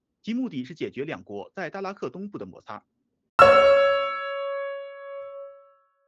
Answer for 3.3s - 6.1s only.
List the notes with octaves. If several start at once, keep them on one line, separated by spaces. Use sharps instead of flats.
C#5 E6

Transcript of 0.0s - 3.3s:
其目的是解决两国在达拉克东部的摩擦。